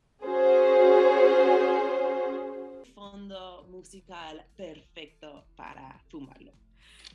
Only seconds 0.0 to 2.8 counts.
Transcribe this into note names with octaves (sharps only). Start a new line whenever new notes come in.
C#4 F#4 G#4 C5